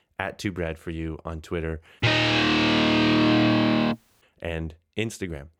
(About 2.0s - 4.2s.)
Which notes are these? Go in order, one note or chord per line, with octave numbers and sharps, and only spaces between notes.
A#2 D#4